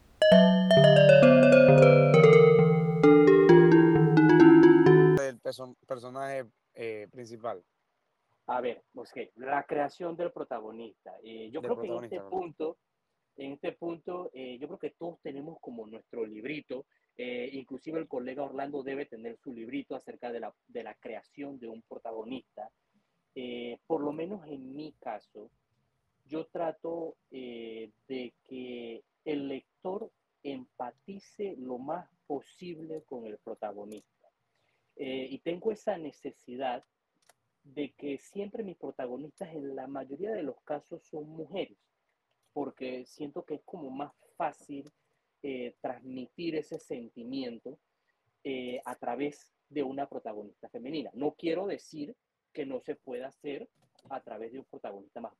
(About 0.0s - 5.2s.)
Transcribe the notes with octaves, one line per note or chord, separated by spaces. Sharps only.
D#5
F#3 E5
E5
D3
D#5
D5
C#5
B3 C5
C#5
C5
D3
C5
B4
E3 A#4
A4
A#4
E3
D4 A4
G4
E3 F4
E4
D#3
D#4
F4
C#4 E4
F4
D#3 F#4